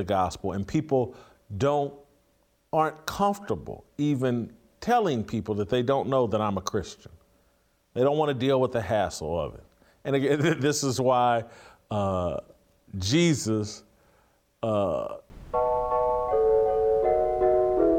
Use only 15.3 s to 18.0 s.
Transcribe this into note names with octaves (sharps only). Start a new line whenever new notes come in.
B4 D#5 F#5 A5 C#6
B4 D#5 F#5 A5 C#6
A4 C#5 F#5
A4 C#5 F#5
F#4 A#4 D#5 F#5
F#4 A#4 D#5 F#5
E4 G#4 B4 E5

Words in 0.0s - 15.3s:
gospel, and people don't aren't comfortable even telling people that they don't know that I'm a Christian. They don't want to deal with the hassle of it. And again, this is why uh, Jesus uh,